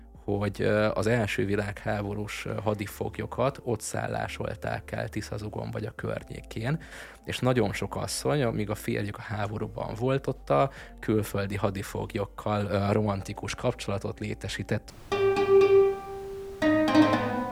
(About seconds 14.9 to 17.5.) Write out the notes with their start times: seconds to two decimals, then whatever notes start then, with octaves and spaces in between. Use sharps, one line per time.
15.12 G4
15.36 G4
15.61 G4
16.62 D#4
16.88 C4
16.95 D#4
17.02 C4
17.13 B3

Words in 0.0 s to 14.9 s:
hogy az első világháborús hadifoglyokat ott szállásolták el Tiszazugon vagy a környékén, és nagyon sok asszony, amíg a férjük a háborúban volt, ott a külföldi hadifoglyokkal romantikus kapcsolatot létesített.